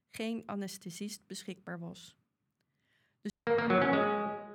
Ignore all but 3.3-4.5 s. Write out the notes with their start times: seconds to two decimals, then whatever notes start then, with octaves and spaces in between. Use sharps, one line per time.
3.47 A#3
3.58 A#3
3.70 F#3
3.82 C#4
3.93 G#3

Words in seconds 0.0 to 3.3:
geen anesthesist beschikbaar was. De